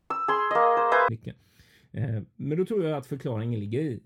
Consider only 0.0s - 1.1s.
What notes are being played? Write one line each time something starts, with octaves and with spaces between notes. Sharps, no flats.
E6
G#4 C6
A#3 D#5
C5
B4 C5 E5 G#5